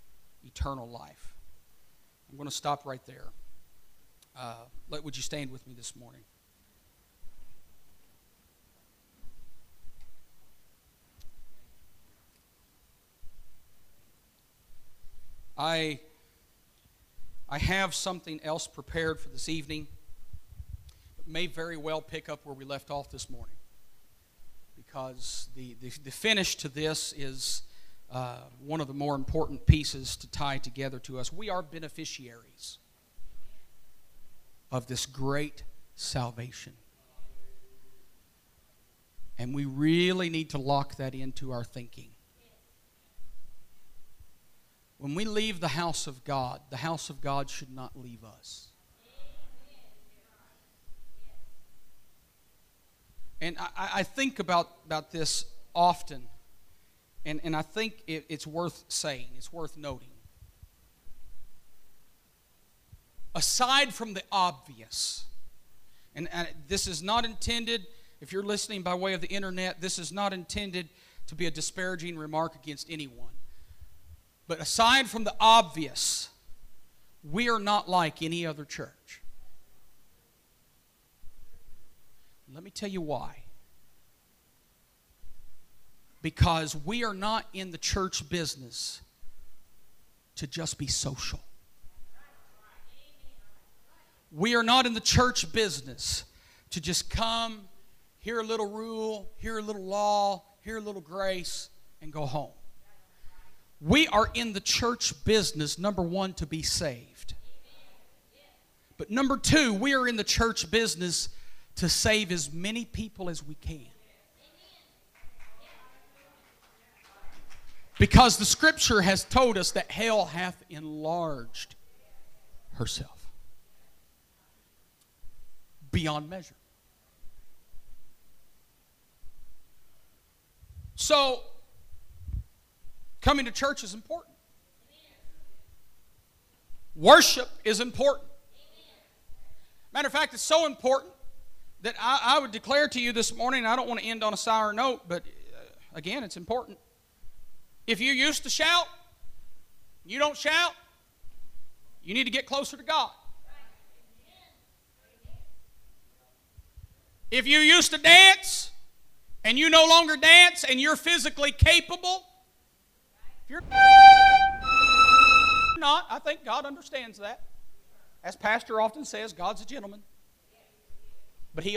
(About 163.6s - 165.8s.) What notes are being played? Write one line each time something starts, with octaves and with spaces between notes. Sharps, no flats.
G5
E6